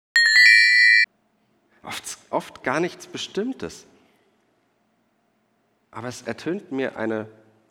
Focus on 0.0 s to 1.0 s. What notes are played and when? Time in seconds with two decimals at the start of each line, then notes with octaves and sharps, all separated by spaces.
0.16 A#6
0.26 A6
0.36 B6
0.46 D7